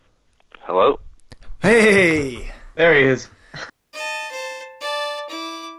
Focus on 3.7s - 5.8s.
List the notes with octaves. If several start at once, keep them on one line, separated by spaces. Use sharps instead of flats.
D#5 A5
C5 A5
D5 A5
E4 D6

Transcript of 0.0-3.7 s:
Hello? Hey, There he is.